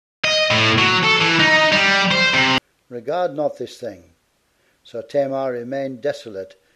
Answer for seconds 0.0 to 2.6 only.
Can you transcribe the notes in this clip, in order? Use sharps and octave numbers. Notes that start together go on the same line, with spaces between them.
D#5
A2
F#3
A4
E3
D#4
G3
C5
C3